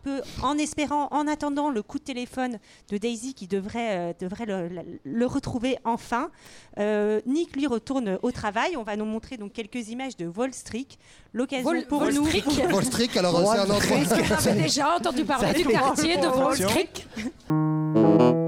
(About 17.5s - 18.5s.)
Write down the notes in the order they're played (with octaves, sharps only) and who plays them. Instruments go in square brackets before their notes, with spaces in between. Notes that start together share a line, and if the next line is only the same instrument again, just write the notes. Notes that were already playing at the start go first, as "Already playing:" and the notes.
Already playing: [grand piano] D#3
[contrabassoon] A2
[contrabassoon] G#2 [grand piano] E3
[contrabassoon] B2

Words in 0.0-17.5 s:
peu en espérant, en attendant le coup de téléphone de Daisy qui devrait, euh, devrait le, le- le retrouver enfin. Euh, Nick lui retourne au travail. On va nous montrer donc quelques images de Wall Street. L'occasion Wall- pour Wall nous. Street. Wall Street, alors c'est un endroit. Vous avez déjà entendu parler du quartier de Wall Street